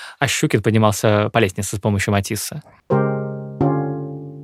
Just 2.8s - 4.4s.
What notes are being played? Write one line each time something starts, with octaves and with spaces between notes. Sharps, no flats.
C#3 G#3 G4 A#4 C5
D3 C#4 F4 G4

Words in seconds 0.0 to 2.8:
А Щукин поднимался по лестнице с помощью Матисса.